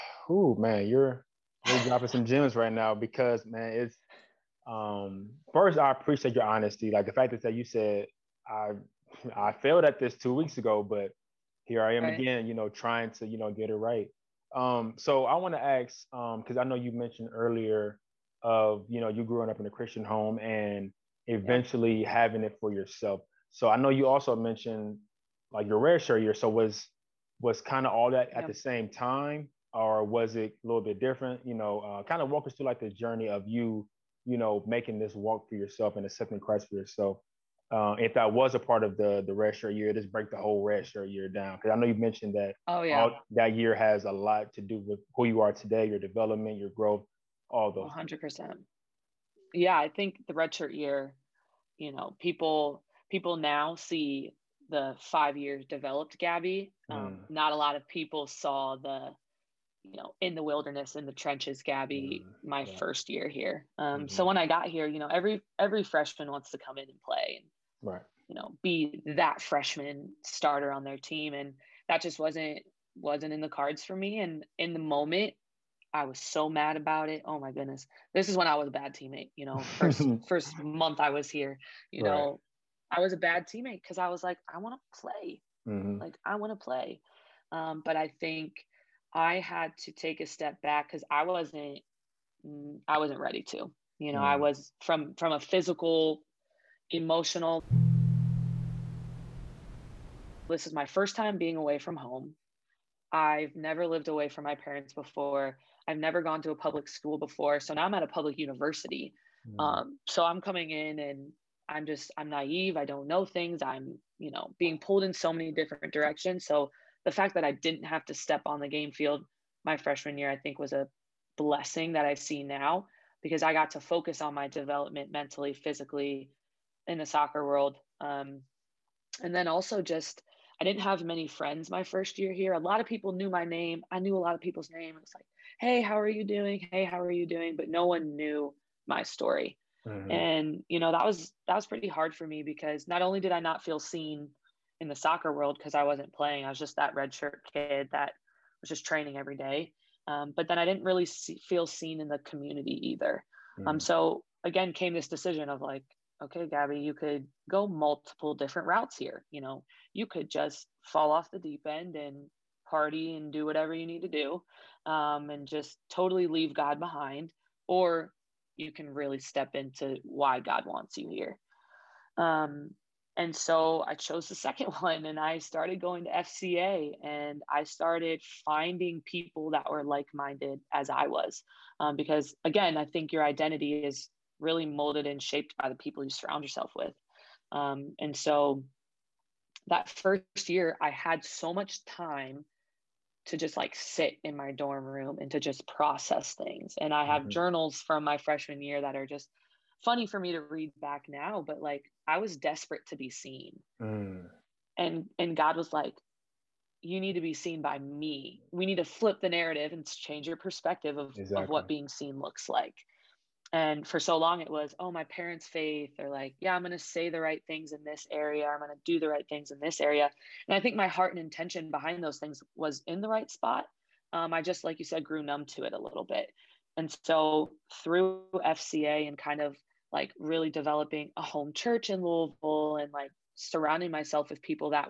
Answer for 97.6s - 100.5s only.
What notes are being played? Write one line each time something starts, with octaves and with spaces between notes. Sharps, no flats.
B2 E3